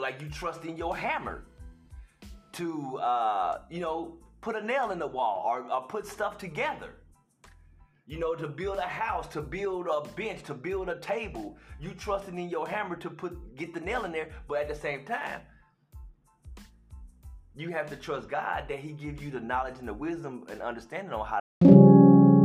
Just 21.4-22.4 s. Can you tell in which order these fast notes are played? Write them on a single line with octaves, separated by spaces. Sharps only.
F3 C#4 G3 C#3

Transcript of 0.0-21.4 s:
like you trust in your hammer to, uh, you know, put a nail in the wall or, or put stuff together. You know, to build a house, to build a bench, to build a table. You trusting in your hammer to put get the nail in there, but at the same time, you have to trust God that He give you the knowledge and the wisdom and understanding on how